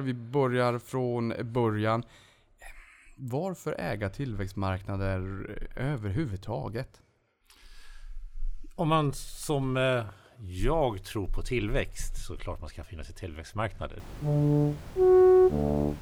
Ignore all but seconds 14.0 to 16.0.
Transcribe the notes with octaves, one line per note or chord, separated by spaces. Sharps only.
D3
F#4
D2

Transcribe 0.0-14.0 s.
Vi börjar från början. Varför äga tillväxtmarknader överhuvudtaget? Om man som eh, jag tror på tillväxt så klart man ska finnas i tillväxtmarknader.